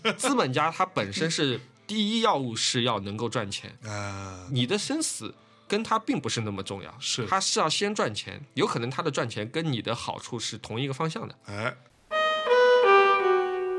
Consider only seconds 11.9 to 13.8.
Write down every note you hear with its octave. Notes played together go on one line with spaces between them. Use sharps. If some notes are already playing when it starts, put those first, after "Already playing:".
D#5
B4
G4
F#4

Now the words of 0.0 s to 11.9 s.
资本家他本身是第一要务是要能够赚钱。啊，你的生死。跟他并不是那么重要，是。他是要先赚钱，有可能他的赚钱跟你的好处是同一个方向的，哎，